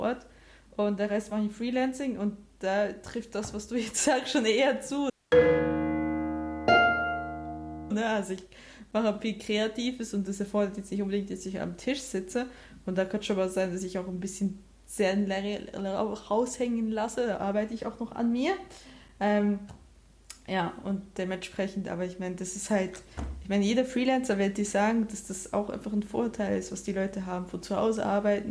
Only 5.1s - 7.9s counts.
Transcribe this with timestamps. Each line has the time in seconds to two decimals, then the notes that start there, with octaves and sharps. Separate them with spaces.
5.32 D#2 B4
6.68 F5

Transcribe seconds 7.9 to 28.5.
Ne? Also ich mache viel Kreatives und das erfordert jetzt nicht unbedingt, dass ich am Tisch sitze. Und da könnte schon mal sein, dass ich auch ein bisschen sehr raushängen lasse. Da arbeite ich auch noch an mir. Ähm, ja, und dementsprechend, aber ich meine, das ist halt, ich meine, jeder Freelancer wird dir sagen, dass das auch einfach ein Vorteil ist, was die Leute haben. Von zu Hause arbeiten